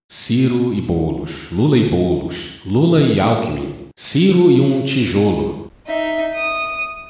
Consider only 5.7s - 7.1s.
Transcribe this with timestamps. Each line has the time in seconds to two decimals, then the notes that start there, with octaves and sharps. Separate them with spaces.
5.87 D#4 E5
6.35 D#6